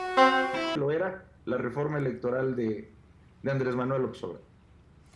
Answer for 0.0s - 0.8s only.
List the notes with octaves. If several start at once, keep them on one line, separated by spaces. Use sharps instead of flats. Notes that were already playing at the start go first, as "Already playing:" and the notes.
Already playing: F#4
C4
E4